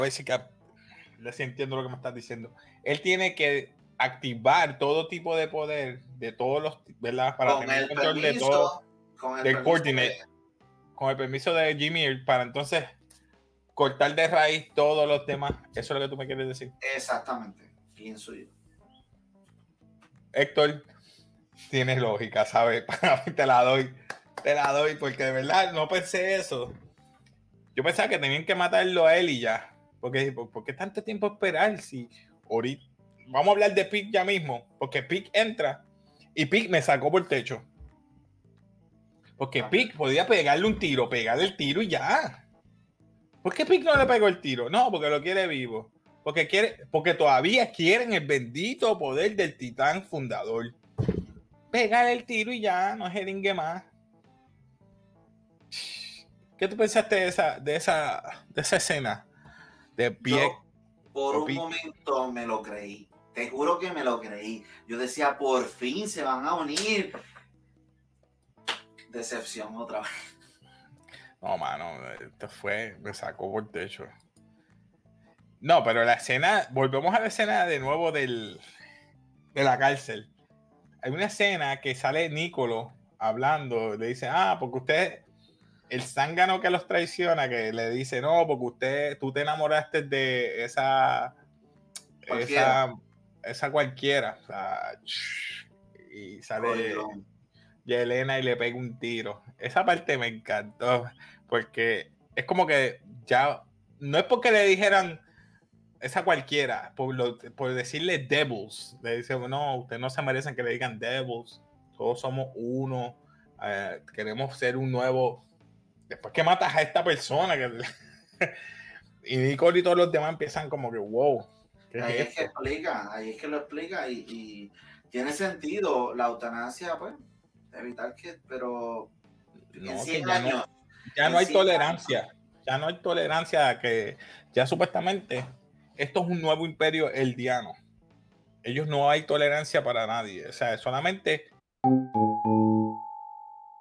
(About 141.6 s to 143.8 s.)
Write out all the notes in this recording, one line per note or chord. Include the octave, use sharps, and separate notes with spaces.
C3 G5
A2 G#5
A2 A5